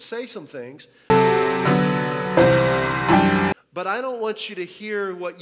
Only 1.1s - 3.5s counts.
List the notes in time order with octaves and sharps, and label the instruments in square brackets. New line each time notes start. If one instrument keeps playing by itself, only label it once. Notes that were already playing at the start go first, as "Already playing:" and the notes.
Already playing: [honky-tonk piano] C3 F#3 C4 [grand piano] A4
[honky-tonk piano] D3 F#3 B3
[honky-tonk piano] C2 C3 E3 [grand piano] C5
[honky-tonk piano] F#2 E3 G3 D4 G4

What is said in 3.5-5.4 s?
but I don't want you to hear what